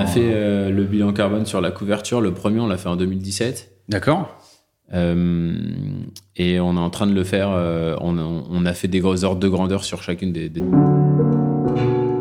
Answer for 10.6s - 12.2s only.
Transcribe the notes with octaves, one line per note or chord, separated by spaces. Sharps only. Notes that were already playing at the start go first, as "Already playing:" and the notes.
Already playing: F2 F#3
D3
A#3
B2